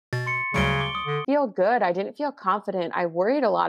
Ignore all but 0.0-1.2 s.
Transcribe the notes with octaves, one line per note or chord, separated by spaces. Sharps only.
B2 A6
C6 C#7
D2 C#3 F#3 G3 C#6 D7 G7
D6 G7
D#6
D3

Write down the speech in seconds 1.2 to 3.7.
feel good. I didn't feel confident. I worried a lot